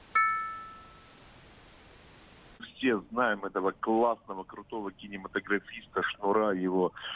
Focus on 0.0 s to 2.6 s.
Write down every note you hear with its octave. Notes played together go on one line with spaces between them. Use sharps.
E6 A6 C#7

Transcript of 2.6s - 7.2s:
все знаем этого классного, крутого кинематографиста Шнура, его